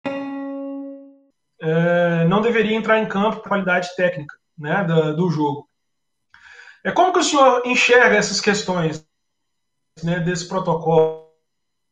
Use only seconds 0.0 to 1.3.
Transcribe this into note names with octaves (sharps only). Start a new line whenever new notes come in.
C#4